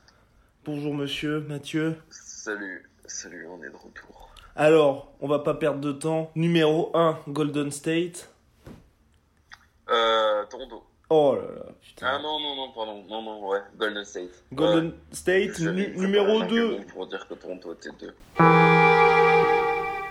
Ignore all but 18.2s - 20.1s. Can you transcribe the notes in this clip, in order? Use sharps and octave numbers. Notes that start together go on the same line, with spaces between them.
E3 G4 G#4 A#4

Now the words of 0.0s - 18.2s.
Bonjour monsieur, Mathieu. Salut, salut, on est de retour. Alors, on va pas perdre de temps. Numéro 1, Golden State. Euh, Toronto. Oh là là, putain. Ah non, non, non, pardon, non, non, ouais, Golden State. Golden Ouais. State, nu- numéro un 2. argument Pour dire que Toronto était deux.